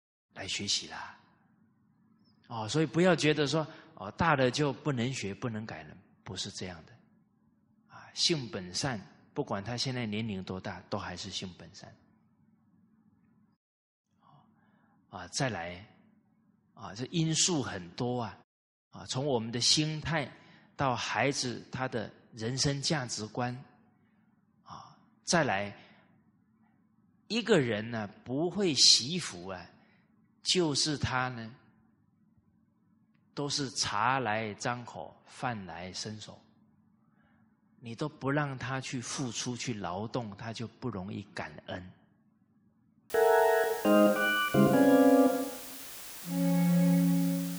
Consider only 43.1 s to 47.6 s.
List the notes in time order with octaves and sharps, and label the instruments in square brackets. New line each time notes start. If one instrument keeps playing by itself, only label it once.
[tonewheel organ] A4 A#4 E5 F#5 G#5 A#5
G#3 D#4 C5 D#5 G5 F6
D6 F#6
C#3 G3 G#3 E4 C5 F5
C4 C#4 B4 D5 F5 G#5
[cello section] F3 C#4